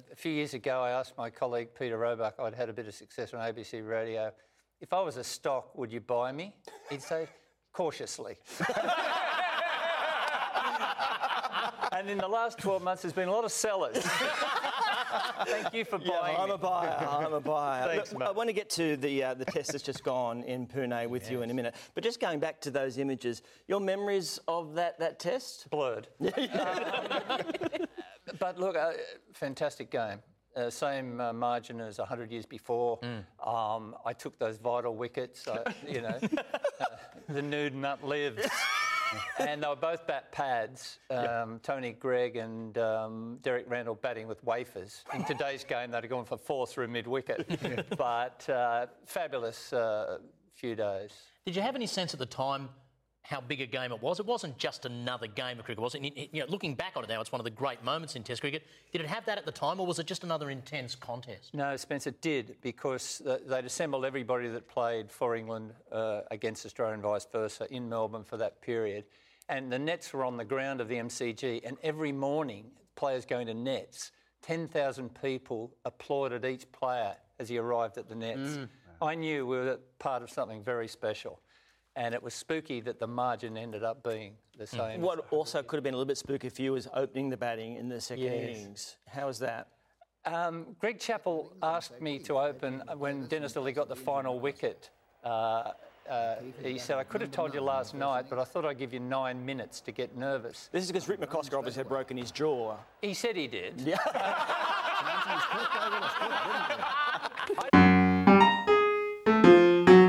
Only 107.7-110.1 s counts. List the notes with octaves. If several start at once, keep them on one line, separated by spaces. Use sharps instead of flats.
F#2
G3
A#5
G#4
A3
F3
F#3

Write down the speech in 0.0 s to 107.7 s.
a few years ago, I asked my colleague Peter Roebuck, I'd had a bit of success on ABC Radio, if I was a stock, would you buy me? He'd say, cautiously. and in the last 12 months, there's been a lot of sellers. Thank you for Yeah, buying I'm me. a buyer. I'm a buyer. Thanks, Look, mate. I want to get to the uh, the test that's just gone in Pune with you in a minute. But just going back to those images, your memories of that that test? Blurred. But look, uh, fantastic game. Uh, same uh, margin as 100 years before. Um, I took those vital wickets, uh, you know, uh, the nude nut lives. and they were both bat pads. Um, Tony Greig and um, Derek Randall batting with wafers. In today's game, they'd have gone for four through mid wicket. but uh, fabulous uh, few days. Did you have any sense at the time how big a game it was? It wasn't just another game of cricket, was it? You know, looking back on it now, it's one of the great moments in Test cricket. Did it have that at the time, or was it just another intense contest? No, Spencer did because they'd assembled everybody that played for England uh, against Australia and vice versa in Melbourne for that period. And the nets were on the ground of the MCG, and every morning, players going to nets, 10,000 people applauded each player as he arrived at the nets. Mm. I knew we were part of something very special. And it was spooky that the margin ended up being the same. What also could have been a little bit spooky for you was opening the batting in the second Yes. innings. How was that? Um, Greg Chappell asked me to open when Dennis Lillee got the final wicket. Uh, uh, he said, I could have told you last night, but I thought I'd give you nine minutes to get nervous. This is because Rick McCosker obviously had broken his jaw. He said he did. Yeah. I